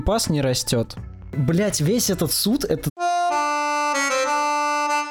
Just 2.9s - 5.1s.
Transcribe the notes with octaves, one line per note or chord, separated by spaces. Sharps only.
F4
D4
C#4
C4
D4
D4